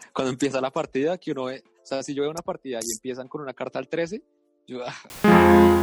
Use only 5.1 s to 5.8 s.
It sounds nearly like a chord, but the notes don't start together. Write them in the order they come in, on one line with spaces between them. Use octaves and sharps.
G#3 F3 F2